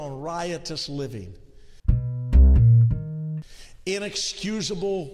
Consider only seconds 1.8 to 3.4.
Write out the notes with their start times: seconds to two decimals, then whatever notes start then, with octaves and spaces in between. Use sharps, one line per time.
1.88 B2
2.33 C2
2.56 A#2
2.91 D#3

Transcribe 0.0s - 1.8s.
on riotous living,